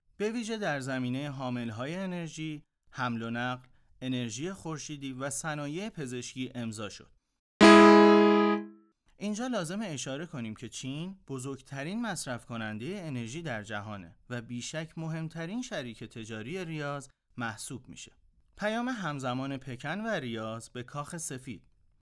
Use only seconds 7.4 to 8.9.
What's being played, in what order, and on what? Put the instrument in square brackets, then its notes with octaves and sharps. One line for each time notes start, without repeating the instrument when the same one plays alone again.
[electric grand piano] G#3 E4 G#4